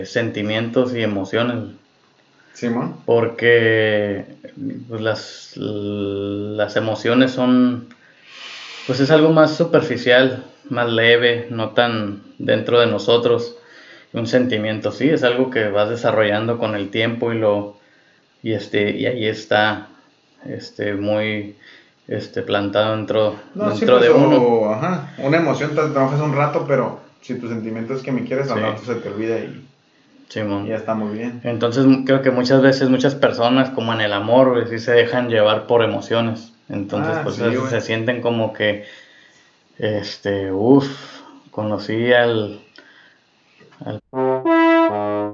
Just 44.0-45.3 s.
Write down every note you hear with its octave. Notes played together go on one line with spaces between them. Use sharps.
C3
E4
G#2